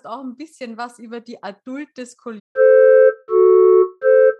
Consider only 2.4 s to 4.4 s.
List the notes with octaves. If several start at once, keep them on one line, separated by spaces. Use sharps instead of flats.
A4 C5
F#4 A4
A4 C5